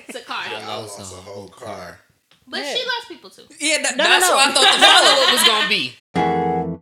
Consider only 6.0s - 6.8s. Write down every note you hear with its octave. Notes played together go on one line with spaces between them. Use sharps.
F2 E3 A3 G#4 A#4 F#5